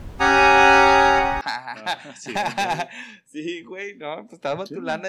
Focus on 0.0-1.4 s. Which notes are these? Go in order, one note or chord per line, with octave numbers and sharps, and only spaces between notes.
C#4 G4 F#5 G#5 A#5 D#6